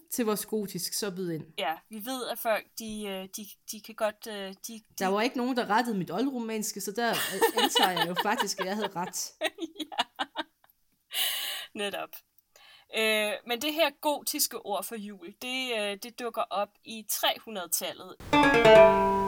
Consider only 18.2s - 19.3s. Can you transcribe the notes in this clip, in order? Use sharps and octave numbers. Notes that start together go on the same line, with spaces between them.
D4
C#4
A#3
A3
G3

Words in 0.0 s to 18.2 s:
til vores gotisk, så byd ind. Ja, vi ved, at folk, de, øh, de, de kan godt... øh, De, de, Der var ikke nogen, der rettede mit oldromanske, så der øh, antager jeg jo faktisk, at jeg havde ret. Netop. Øh, men det her gotiske ord for jul, det, øh, det dukker op i 300-tallet